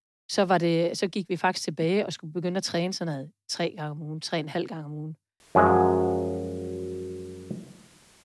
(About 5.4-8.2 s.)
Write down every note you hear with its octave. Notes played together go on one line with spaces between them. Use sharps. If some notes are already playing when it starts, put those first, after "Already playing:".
F#2 F3 F#3 G#3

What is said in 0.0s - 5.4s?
så, var det, så gik vi faktisk tilbage og skulle begynde at træne sådan noget tre gange om ugen, tre en halv gang om ugen.